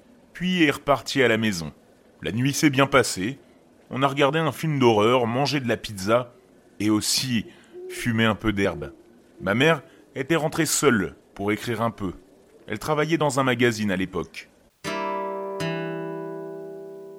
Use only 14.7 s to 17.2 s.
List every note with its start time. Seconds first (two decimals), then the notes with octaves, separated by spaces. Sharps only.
14.84 G3 A#3 E4
15.60 E3